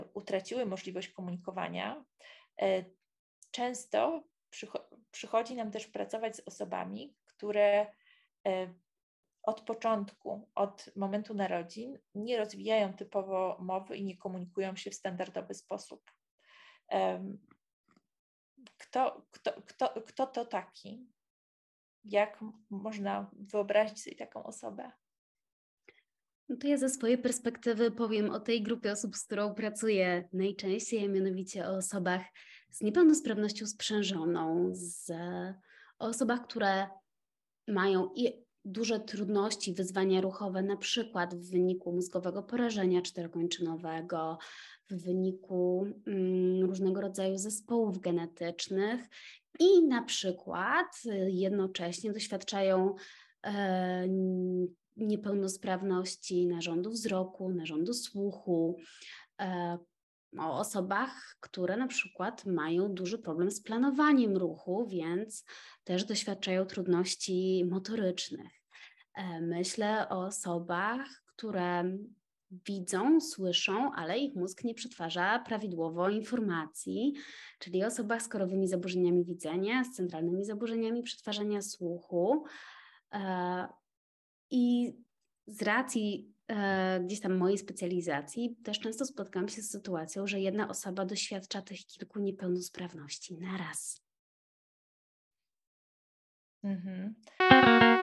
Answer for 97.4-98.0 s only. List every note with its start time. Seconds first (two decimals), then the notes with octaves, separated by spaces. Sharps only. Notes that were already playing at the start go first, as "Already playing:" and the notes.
Already playing: F#4
97.51 C4
97.63 C4
97.66 A#3
97.81 A#3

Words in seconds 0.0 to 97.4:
utraciły możliwość komunikowania, e, często przychodzi nam też pracować z osobami, które e, od początku, od momentu narodzin nie rozwijają typowo mowy i nie komunikują się w standardowy sposób. Kto, kto, kto, kto to taki? Jak można wyobrazić sobie taką osobę? No to ja ze swojej perspektywy powiem o tej grupie osób, z którą pracuję najczęściej, a mianowicie o osobach z niepełnosprawnością sprzężoną, z, o osobach, które mają i duże trudności, wyzwania ruchowe, na przykład w wyniku mózgowego porażenia czterokończynowego, w wyniku mm, różnego rodzaju zespołów genetycznych i na przykład jednocześnie doświadczają e, niepełnosprawności narządu wzroku, narządu słuchu, e, o osobach, które na przykład mają duży problem z planowaniem ruchu, więc też doświadczają trudności motorycznych. E, myślę o osobach, które widzą, słyszą, ale ich mózg nie przetwarza prawidłowo informacji, czyli osobach z korowymi zaburzeniami widzenia, z centralnymi zaburzeniami przetwarzania słuchu. E, i z racji e, gdzieś tam mojej specjalizacji też często spotkałam się z sytuacją, że jedna osoba doświadcza tych kilku niepełnosprawności naraz. Mhm.